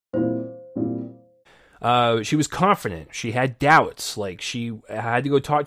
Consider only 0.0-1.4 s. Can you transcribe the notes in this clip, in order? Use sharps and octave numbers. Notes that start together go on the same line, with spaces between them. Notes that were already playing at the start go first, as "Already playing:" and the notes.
A#2 G3 C4 E4 C5
A#2 G3 C4 E4